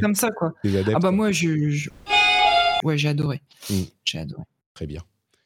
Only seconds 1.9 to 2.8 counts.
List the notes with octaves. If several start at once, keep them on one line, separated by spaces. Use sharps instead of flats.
G#4 F#5
F5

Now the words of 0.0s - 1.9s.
Comme ça, quoi. Adeptes, ah bah moi, je, je...